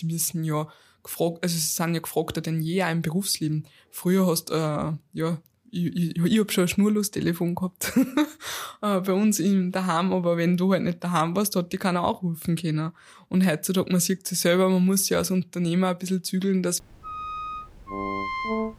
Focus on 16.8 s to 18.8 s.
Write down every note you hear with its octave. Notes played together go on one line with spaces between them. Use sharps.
D#6
G2 C6
A3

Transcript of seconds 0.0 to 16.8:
Sie müssen ja gefragt, also sie sind ja gefragter denn je auch im Berufsleben. Früher hast äh, ja ich, ich, ich hab schon ein Schnurlos-Telefon gehabt äh, bei uns im daheim, aber wenn du halt nicht daheim warst, hat die keiner auch rufen können. Und heutzutage, man sieht sich selber, man muss ja als Unternehmer ein bisschen zügeln, dass